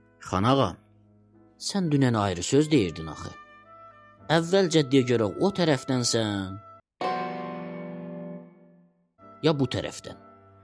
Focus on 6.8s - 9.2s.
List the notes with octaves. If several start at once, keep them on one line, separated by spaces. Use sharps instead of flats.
F3 G3 B3 F#4 C5